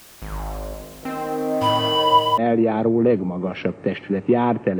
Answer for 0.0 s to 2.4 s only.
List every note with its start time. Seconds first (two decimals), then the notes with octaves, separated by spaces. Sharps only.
0.22 G#1
1.05 D#3 C4
1.62 A2 B5